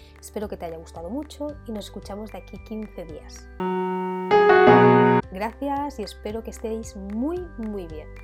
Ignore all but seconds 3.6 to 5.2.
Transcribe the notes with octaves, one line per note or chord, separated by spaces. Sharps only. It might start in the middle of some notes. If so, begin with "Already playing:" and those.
Already playing: F#3
G#4
F#4
B2 F#3 G#4